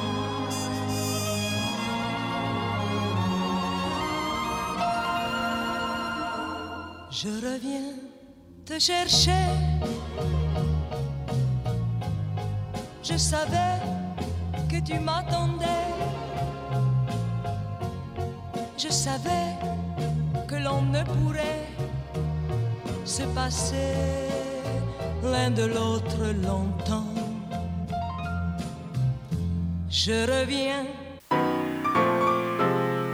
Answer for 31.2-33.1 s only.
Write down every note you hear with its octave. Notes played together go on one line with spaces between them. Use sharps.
F#2 D#3 F#3 B3 B5
D6
A#2 F3 A3 C4 C#6
C#6
D6
C3 F3 G#3 E6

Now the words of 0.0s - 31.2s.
Je reviens te chercher. Je savais que tu m'attendais. Je savais que l'on ne pourrait se passer l'un de l'autre longtemps. Je reviens